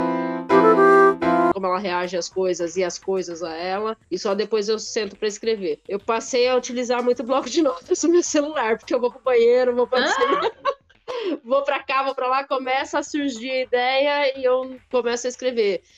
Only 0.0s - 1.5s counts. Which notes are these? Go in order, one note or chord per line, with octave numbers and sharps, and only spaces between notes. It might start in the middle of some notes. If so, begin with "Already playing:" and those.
Already playing: F3 C4 E4 B4
F3 C4 E4 G4 B4
A4
G4
F3 C4 E4 F4 B4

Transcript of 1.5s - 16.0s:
como ela reage às coisas e as coisas a ela, e só depois eu sento para escrever. Eu passei a utilizar muito bloco de notas no meu celular, porque eu vou pro banheiro, vou pra ah! Vou para cá, vou para lá, começa a surgir a ideia e eu começo a escrever.